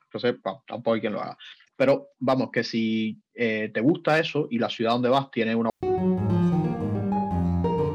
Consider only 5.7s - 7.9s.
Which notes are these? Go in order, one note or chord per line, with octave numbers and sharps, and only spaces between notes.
F#4
F#3
G#2
F3
D#3
A#3
G#2
G3
G#5
F2
A#4
D3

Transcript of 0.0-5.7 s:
Entonces, tampoco hay quien lo haga. Pero vamos, que si eh, te gusta eso y la ciudad donde vas tiene una